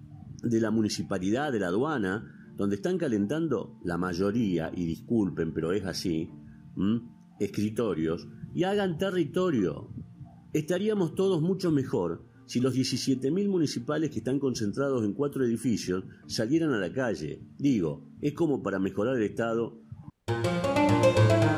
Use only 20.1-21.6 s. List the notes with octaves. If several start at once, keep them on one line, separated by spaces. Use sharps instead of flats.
A#2
F3
C#4
D4
A#2
C5
A2
E4
D#3